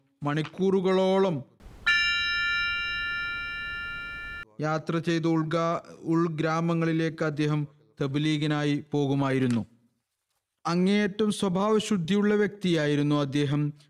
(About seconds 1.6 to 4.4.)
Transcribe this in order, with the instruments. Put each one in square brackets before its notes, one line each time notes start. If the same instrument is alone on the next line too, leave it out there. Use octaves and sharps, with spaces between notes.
[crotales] F6 A6 D7 F7